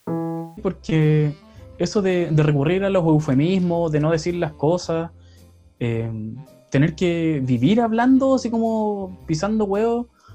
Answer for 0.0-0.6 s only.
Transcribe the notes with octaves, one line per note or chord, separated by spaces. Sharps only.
E3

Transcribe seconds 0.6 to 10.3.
Porque eso de, de recurrir a los eufemismos, de no decir las cosas, eh, tener que vivir hablando así como pisando huevos